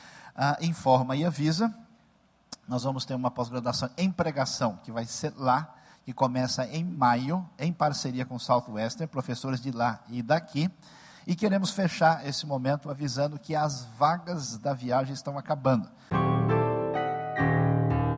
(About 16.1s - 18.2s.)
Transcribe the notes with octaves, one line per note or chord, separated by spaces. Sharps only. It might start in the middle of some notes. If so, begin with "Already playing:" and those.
D#1 F#3 C4 G4 C#6
E4 A4 C5 D5
D#5 F#5 B6
D#1 C#4 G4 A#6 B6
D#2